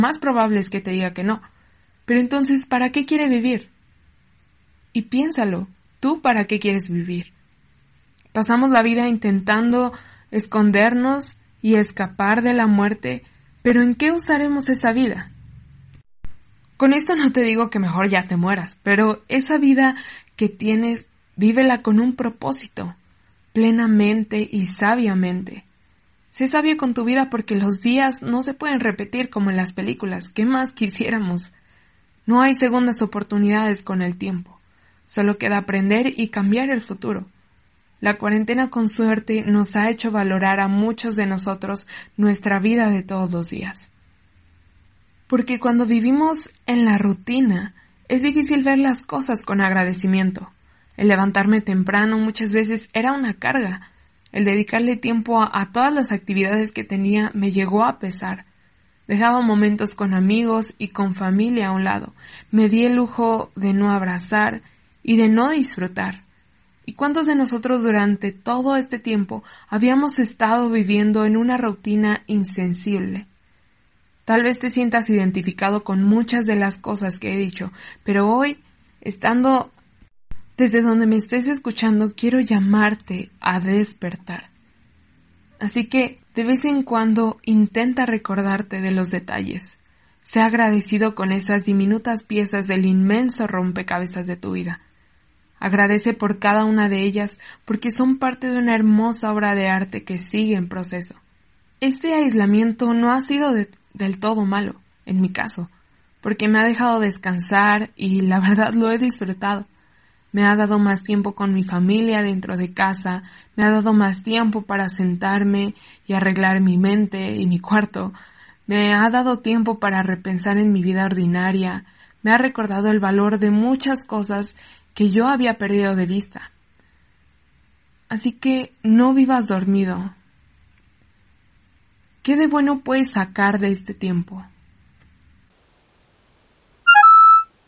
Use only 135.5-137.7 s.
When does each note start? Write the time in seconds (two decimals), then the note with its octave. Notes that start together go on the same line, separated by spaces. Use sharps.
136.88 F6
136.95 G#5
137.03 E6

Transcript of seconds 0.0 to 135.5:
más probable es que te diga que no. Pero entonces, ¿para qué quiere vivir? Y piénsalo, ¿tú para qué quieres vivir? Pasamos la vida intentando escondernos y escapar de la muerte, pero ¿en qué usaremos esa vida? Con esto no te digo que mejor ya te mueras, pero esa vida que tienes, vívela con un propósito, plenamente y sabiamente. Sé sabio con tu vida porque los días no se pueden repetir como en las películas. ¿Qué más quisiéramos? No hay segundas oportunidades con el tiempo. Solo queda aprender y cambiar el futuro. La cuarentena con suerte nos ha hecho valorar a muchos de nosotros nuestra vida de todos los días. Porque cuando vivimos en la rutina, es difícil ver las cosas con agradecimiento. El levantarme temprano muchas veces era una carga. El dedicarle tiempo a, todas las actividades que tenía me llegó a pesar. Dejaba momentos con amigos y con familia a un lado. Me di el lujo de no abrazar y de no disfrutar. ¿Y cuántos de nosotros durante todo este tiempo habíamos estado viviendo en una rutina insensible? Tal vez te sientas identificado con muchas de las cosas que he dicho, pero hoy, estando desde donde me estés escuchando, quiero llamarte a despertar. Así que, de vez en cuando, intenta recordarte de los detalles. Sé agradecido con esas diminutas piezas del inmenso rompecabezas de tu vida. Agradece por cada una de ellas porque son parte de una hermosa obra de arte que sigue en proceso. Este aislamiento no ha sido del todo malo, en mi caso, porque me ha dejado descansar y la verdad lo he disfrutado me ha dado más tiempo con mi familia dentro de casa, me ha dado más tiempo para sentarme y arreglar mi mente y mi cuarto, me ha dado tiempo para repensar en mi vida ordinaria, me ha recordado el valor de muchas cosas que yo había perdido de vista. Así que no vivas dormido. ¿Qué de bueno puedes sacar de este tiempo?